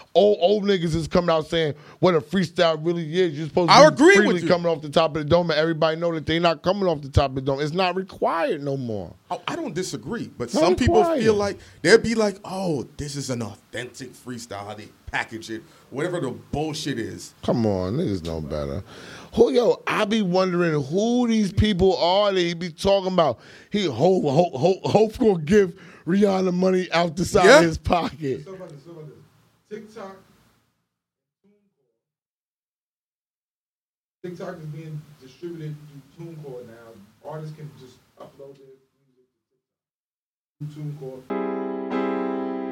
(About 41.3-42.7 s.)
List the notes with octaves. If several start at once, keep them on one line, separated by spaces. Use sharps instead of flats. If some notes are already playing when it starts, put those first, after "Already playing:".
Already playing: G3 C4 E4 G#4
G3 C4 E4 G#4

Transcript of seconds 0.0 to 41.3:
old old niggas is coming out saying what a freestyle really is. You're supposed to I be agree with freely you. coming off the top of the dome and everybody know that they not coming off the top of the dome. It's not required no more. I, I don't disagree, but Not some people feel like they'd be like, "Oh, this is an authentic freestyle. How they package it, whatever the bullshit is." Come on, niggas know better. Who yo? I be wondering who these people are that he be talking about. He hope hope hope, hope gonna give Rihanna money out the side Yeah. of his pocket. So about this, so about this. TikTok. TikTok is being distributed through TuneCore now. Artists can just upload their music to TuneCore.